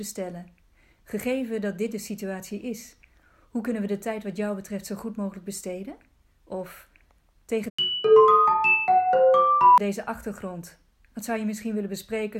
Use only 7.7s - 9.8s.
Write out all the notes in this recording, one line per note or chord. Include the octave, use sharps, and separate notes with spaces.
F#7
A4
C6
D#6
A5
E7
F#5
C5
D6
B5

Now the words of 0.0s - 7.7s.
stellen. Gegeven dat dit de situatie is, hoe kunnen we de tijd wat jou betreft zo goed mogelijk besteden? Of tegen